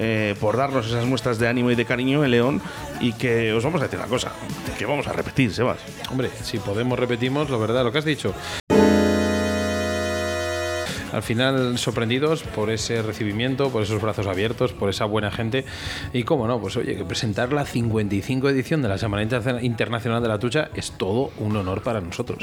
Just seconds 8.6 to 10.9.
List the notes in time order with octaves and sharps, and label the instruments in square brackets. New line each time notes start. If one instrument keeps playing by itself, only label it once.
[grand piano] F2 [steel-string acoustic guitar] G#3 [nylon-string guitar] D4 A4 [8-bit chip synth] F4 B4 D#5